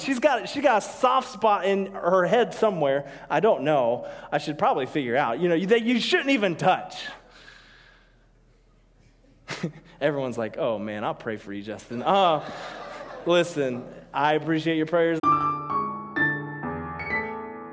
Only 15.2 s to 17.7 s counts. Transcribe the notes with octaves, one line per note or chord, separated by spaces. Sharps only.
D3 D6
E6
D6
G#3 C#6
D3 A6
E2
C#7
A3 B6